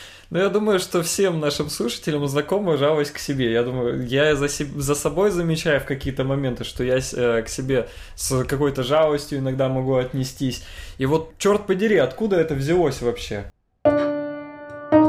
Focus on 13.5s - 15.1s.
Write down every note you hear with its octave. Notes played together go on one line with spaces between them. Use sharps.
D4
D#4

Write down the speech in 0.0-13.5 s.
Ну, я думаю, что всем нашим слушателям знакома жалость к себе. Я думаю, я за, себе, за собой замечаю в какие-то моменты, что я э, к себе с какой-то жалостью иногда могу отнестись. И вот, черт подери, откуда это взялось вообще?